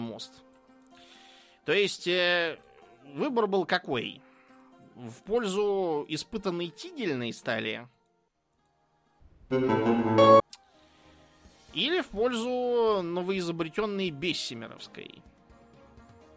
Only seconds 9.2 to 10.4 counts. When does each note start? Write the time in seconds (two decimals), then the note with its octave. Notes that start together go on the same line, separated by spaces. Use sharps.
9.51 C3
9.68 A2
9.85 A#2
10.02 A2
10.18 C#5